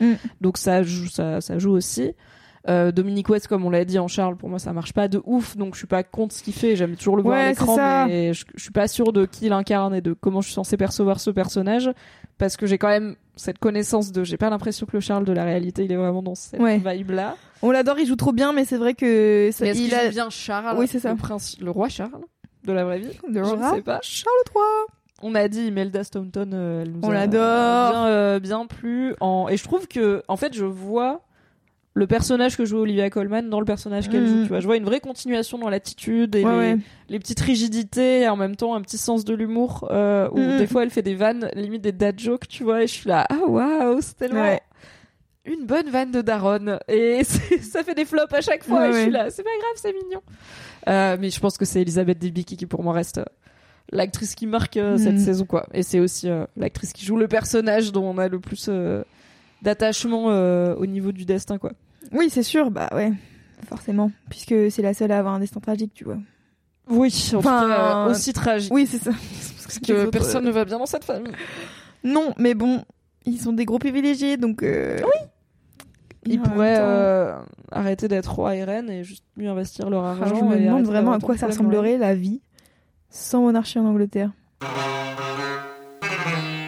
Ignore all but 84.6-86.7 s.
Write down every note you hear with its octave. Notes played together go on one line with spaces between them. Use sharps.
C3
B2
C3
C3
C#3
G3
F#3
F3
E3
D#3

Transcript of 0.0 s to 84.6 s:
Mm. Donc ça joue, ça, ça joue aussi. Euh, Dominique West, comme on l'a dit en Charles, pour moi ça marche pas de ouf, donc je suis pas contre ce qu'il fait. J'aime toujours le voir à Ouais, l'écran, c'est ça. mais je, je suis pas sûre de qui il incarne et de comment je suis censée percevoir ce personnage, parce que j'ai quand même cette connaissance de. J'ai pas l'impression que le Charles de la réalité, il est vraiment dans cette Ouais. vibe là. On l'adore, il joue trop bien, mais c'est vrai que ça, Mais il a joue bien Charles Oui, c'est ça. Le prince, le roi Charles? De la vraie vie? de Je ne sais pas. Charles III. On a dit Imelda Staunton, euh, elle nous On l'adore. bien, euh, bien plu. En... Et je trouve que, en fait, je vois le personnage que joue Olivia Colman dans le personnage qu'elle joue. Tu vois, je vois une vraie continuation dans l'attitude et Ouais, les, ouais. les petites rigidités et en même temps un petit sens de l'humour euh, où Mhm. des fois elle fait des vannes, limite des dad jokes, tu vois. Et je suis là, ah waouh, c'est tellement Ouais. une bonne vanne de Daron. Et ça fait des flops à chaque fois. Et je suis là, c'est pas grave, c'est mignon. Euh, mais je pense que c'est Elisabeth Debicki qui pour moi reste l'actrice qui marque euh, cette Mhm. saison quoi. Et c'est aussi euh, l'actrice qui joue le personnage dont on a le plus euh, d'attachement au niveau du destin quoi. Oui, c'est sûr, bah ouais, forcément, puisque c'est la seule à avoir un destin tragique, tu vois. Oui, en Enfin, tout cas, aussi tragique Oui, c'est ça. parce que personne ne va bien dans cette famille. Non, mais bon, ils sont des gros privilégiés, donc. Oui. Ils pourraient arrêter d'être roi et reine et juste mieux investir leur argent. Ah, je me demande vraiment à quoi ça ressemblerait la vie sans monarchie en Angleterre.